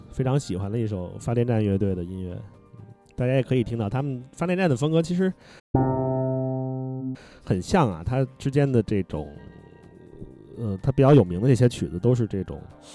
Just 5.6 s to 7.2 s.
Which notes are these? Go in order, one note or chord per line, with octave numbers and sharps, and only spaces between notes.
C3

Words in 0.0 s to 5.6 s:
非常喜欢的一首发电站乐队的音乐。嗯大家也可以听到，他们发电站的风格其实